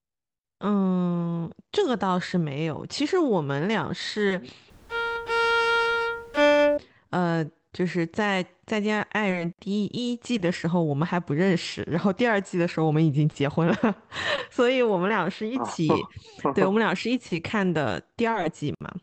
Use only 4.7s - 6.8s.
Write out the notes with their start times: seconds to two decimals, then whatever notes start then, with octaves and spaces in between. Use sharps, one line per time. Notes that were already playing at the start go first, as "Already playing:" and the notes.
4.91 A#4
5.27 A#4
6.35 D4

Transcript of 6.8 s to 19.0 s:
呃。就是在《再见爱人》第一季的时候，我们还不认识，然后第二季的时候，我们已经结婚了，所以我们俩是一起，对我们俩是一起看的第二季嘛。